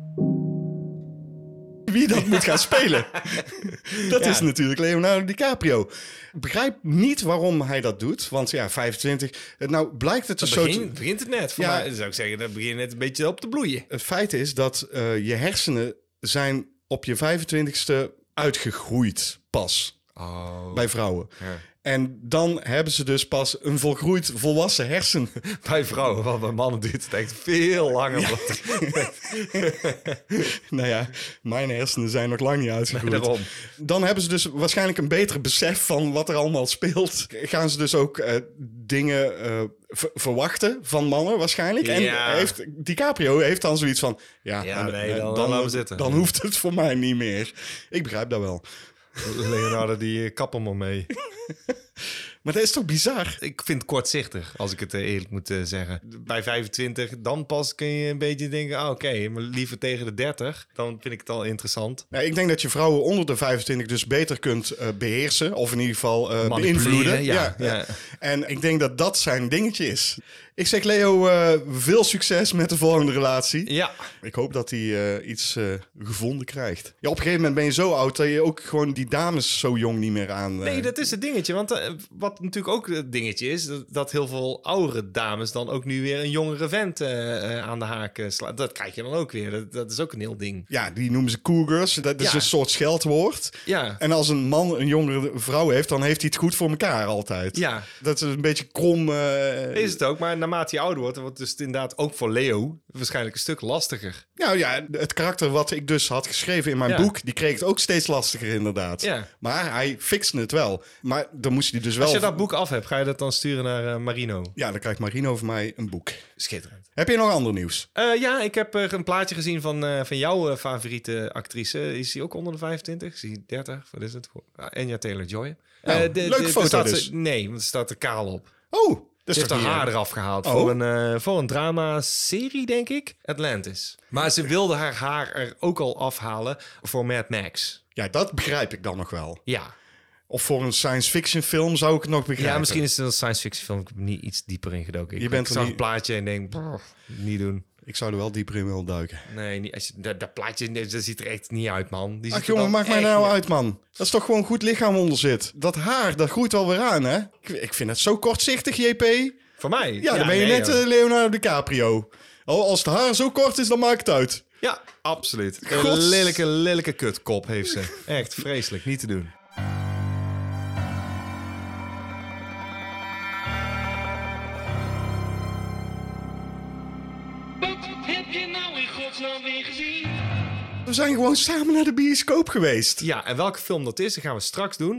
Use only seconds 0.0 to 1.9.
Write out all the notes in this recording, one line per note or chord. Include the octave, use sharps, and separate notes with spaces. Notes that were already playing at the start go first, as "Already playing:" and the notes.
Already playing: D#3
D#3 F#3 C4 D#4 F#4